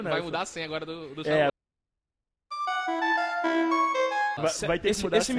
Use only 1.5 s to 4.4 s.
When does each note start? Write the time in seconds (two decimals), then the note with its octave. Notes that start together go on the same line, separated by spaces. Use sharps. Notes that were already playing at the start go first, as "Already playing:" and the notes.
2.51 D6
2.67 F#5
2.88 E4
3.01 A5
3.17 F5
3.44 E4
3.72 C#6
3.95 C5
4.11 G#5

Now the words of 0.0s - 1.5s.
vai Nelson? mudar a senha agora do, do É, celular.